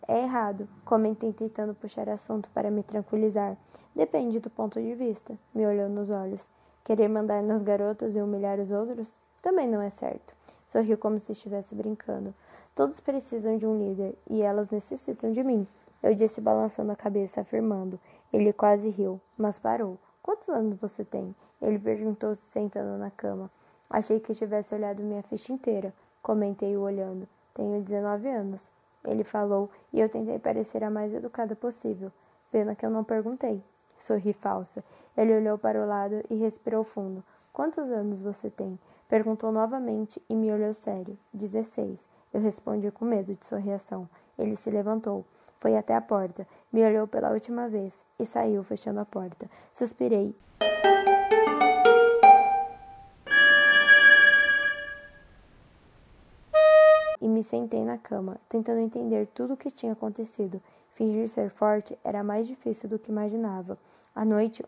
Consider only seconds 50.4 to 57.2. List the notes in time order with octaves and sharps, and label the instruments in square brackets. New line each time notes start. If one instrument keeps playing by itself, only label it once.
[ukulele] D#5
G4
G5
A4
D4
F#5
A#4
G5
[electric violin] D5 G#6
[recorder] D#5